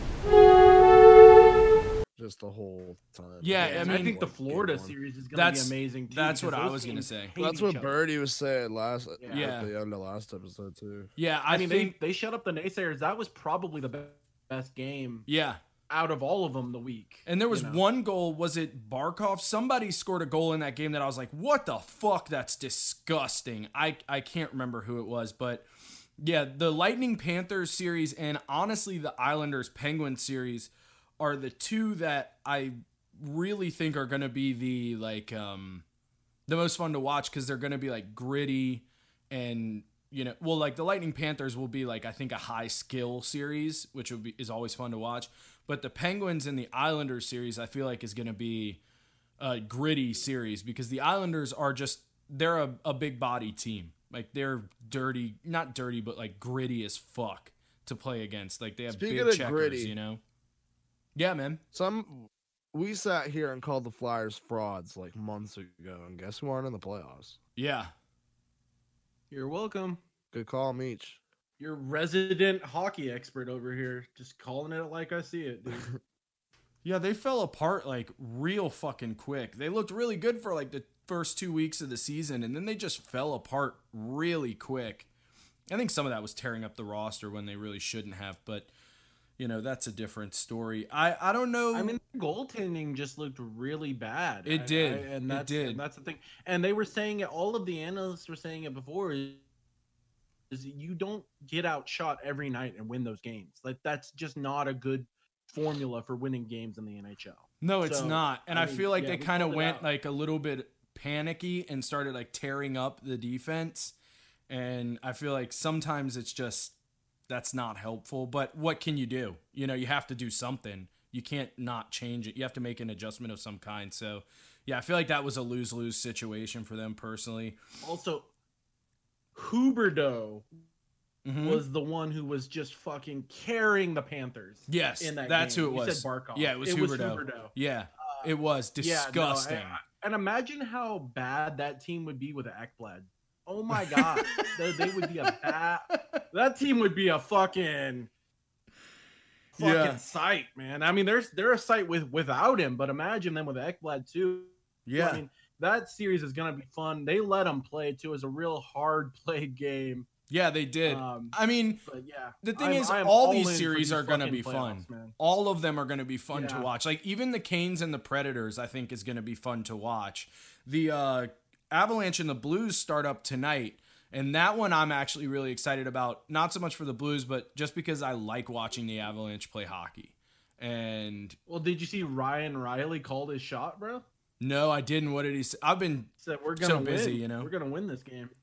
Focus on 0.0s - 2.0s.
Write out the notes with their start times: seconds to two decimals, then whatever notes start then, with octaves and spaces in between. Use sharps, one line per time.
0.29 F#4 G#4
0.83 A4